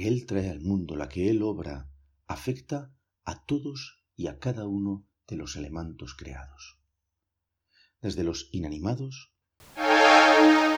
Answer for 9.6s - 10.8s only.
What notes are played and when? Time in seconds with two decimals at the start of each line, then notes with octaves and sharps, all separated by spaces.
9.75 D#4 A4 C#5 F5 G5 G#5
10.22 D#4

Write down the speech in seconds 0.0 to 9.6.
que Él trae al mundo, la que Él obra, afecta a todos y a cada uno de los elementos creados desde los inanimados,